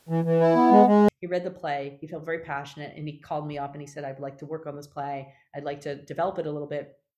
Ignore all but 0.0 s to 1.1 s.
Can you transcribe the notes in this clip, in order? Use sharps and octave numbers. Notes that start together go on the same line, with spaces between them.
E3
E3
E4
B3
G#3
G#3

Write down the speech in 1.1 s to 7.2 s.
He read the play. He felt very passionate and he called me up and he said, I'd like to work on this play. I'd like to develop it a little bit.